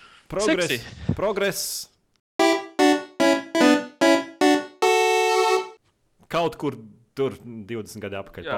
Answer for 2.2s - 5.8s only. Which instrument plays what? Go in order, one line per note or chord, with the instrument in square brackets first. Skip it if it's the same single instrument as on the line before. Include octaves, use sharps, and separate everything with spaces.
[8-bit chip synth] E4 G4
D4 F#4
C#4 E4
E4
B3 D4
C#4 E4
D4 F#4
F#4 A4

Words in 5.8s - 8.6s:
kaut kur tur 20 gadu atpakaļ Jā.